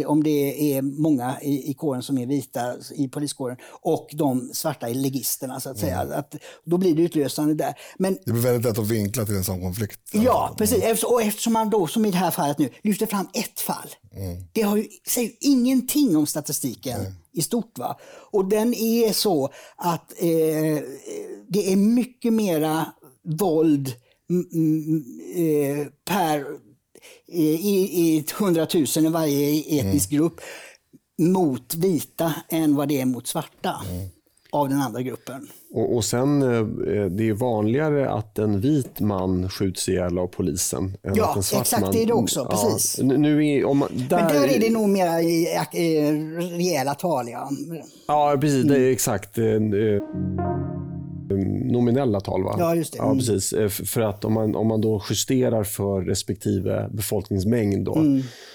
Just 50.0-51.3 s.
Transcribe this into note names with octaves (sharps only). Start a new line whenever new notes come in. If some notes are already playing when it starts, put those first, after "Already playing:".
Already playing: D#4
F#2 C#3 F#3
F4
F2 C#3 F3 D#4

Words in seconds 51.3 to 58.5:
nominella tal. Va? Ja, just det. Ja, Mm. precis. Eh, För att om man, om man då justerar för respektive befolkningsmängd då, Mm.